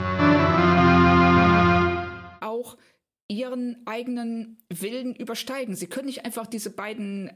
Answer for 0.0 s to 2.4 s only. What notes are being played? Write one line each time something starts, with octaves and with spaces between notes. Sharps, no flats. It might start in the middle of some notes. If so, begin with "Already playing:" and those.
Already playing: F#2
D3 E3 D4
E3 E4
F2
F3 F4
C3 F3 F4
F2
G#2